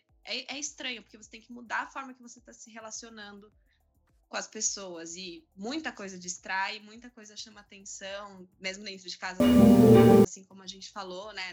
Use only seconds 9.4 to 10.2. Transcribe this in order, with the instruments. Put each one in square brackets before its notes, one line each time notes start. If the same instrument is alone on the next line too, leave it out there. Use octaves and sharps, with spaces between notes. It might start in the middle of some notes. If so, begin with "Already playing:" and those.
Already playing: [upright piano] E2 D5
B2 G3 A#3
A#2 A4
G4
G3 G4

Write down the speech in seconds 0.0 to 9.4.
é, é estranho, porque você tem que mudar a forma que você está se relacionando com as pessoas e muita coisa distrai, muita coisa chama atenção, mesmo dentro de casa,